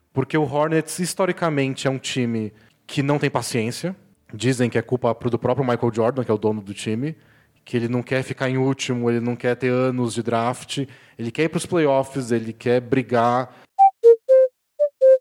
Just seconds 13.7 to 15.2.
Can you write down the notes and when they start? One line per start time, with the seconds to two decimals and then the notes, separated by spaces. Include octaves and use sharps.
13.79 G5
14.04 A#4
14.29 C5
14.80 D5
15.01 C5